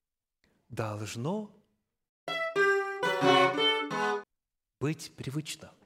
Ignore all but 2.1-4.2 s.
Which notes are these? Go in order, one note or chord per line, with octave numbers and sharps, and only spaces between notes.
E5
G4
F#3 B4
C3 F#3 F#4
D4 A4
G#3 B3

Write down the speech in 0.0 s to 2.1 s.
должно